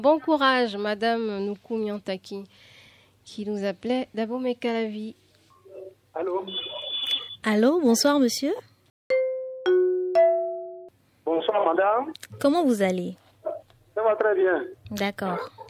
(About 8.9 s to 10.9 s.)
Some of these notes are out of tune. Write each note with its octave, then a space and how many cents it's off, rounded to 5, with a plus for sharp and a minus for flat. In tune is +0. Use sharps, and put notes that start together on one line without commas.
C5 -15
F#4 -20
E5 +20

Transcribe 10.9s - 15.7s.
Bonsoir madame. Comment vous allez? Ça va très bien. D'accord.